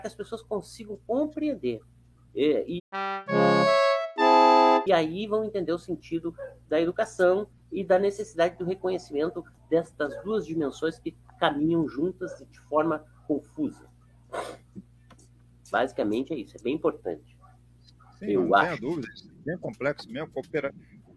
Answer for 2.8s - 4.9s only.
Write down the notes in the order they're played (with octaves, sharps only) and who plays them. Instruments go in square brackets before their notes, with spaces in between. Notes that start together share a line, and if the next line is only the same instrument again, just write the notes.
[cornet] G3
[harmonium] C#3 F3 G#3 [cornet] C#5
[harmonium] E5
[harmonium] C4 E4 G#4 [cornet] A5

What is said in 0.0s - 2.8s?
que as pessoas consigam compreender. E,